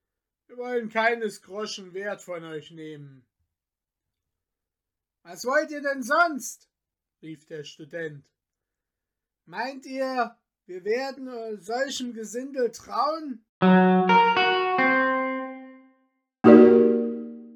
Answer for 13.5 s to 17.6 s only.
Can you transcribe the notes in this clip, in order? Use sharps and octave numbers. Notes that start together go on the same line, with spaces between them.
F#3
A#4
F#4
C4
A#3 D#4 F#4 G4 A#4 D5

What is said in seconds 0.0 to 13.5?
Wir wollen keines Groschen Wert von euch nehmen. Was wollt ihr denn sonst? rief der Student. Meint ihr, wir werden solchem Gesindel trauen?